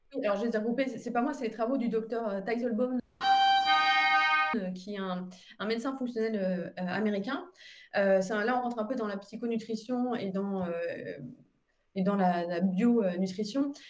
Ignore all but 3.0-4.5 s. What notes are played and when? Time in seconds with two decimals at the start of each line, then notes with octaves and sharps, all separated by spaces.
3.21 G5
3.67 D#4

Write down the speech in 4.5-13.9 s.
euh, qui est un, médecin fonctionnel euh, américain. là, on rentre un peu dans la psychonutrition et dans, dans la, bionutrition.